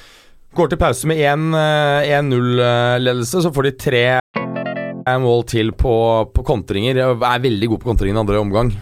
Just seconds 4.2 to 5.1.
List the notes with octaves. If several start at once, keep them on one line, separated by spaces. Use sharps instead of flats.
C3 F3 A3 B4 C#5
D5 E5
D#5 F5
D5 E5